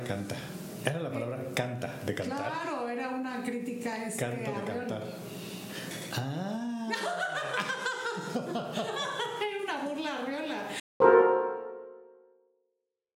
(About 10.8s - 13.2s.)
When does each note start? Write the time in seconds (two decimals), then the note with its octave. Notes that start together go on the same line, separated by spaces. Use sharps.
11.00 F#4 A4 A#4 C5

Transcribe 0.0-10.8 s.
canta. Era la palabra canta, de cantar. Claro, era una crítica este, Canto de cantar. Ah, Era una burla arreola.